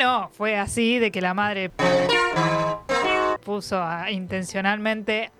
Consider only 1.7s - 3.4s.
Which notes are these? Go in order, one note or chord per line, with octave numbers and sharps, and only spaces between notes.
C3 F3
F4 A#4
G#2 D#3
A#3 C4
G#2 F#4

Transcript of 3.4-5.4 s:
puso a- intencionalmente